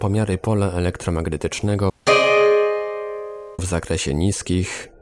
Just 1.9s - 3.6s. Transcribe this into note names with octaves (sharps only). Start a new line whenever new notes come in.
G#4 C5 D5 D#5